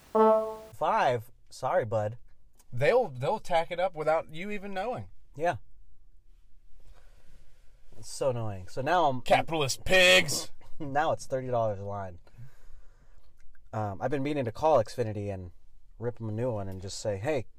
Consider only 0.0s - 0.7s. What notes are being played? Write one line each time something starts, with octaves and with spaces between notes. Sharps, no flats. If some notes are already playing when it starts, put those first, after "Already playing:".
A3